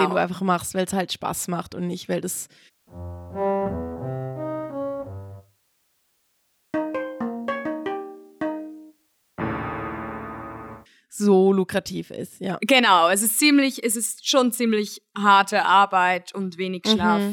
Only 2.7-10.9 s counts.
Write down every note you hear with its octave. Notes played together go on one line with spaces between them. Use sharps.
F2
G3
E2
C3
D#4
C#4
G2
D#4
C5
A#3
C#5
D#4
G4
D#4
A#1 D#2 A2 C#3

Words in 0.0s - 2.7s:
den du einfach machst, weil es halt Spaß macht und nicht, weil das